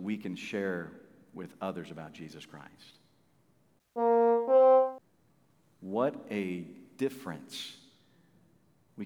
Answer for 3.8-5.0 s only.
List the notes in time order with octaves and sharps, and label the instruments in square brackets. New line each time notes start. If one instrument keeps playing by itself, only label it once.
[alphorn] A#3
C4